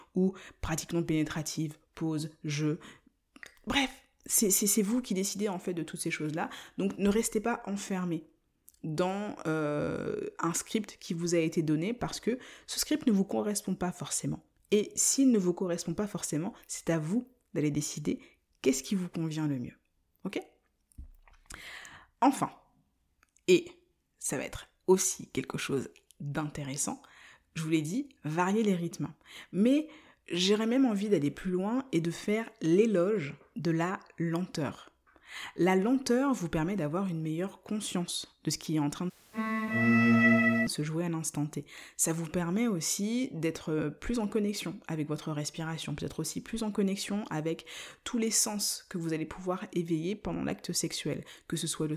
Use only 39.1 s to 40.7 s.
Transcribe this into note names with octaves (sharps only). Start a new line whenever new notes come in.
A3
A#2 E5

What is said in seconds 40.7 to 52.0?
se jouer à l'instant T. Ça vous permet aussi d'être plus en connexion avec votre respiration, peut-être aussi plus en connexion avec tous les sens que vous allez pouvoir éveiller pendant l'acte sexuel, que ce soit le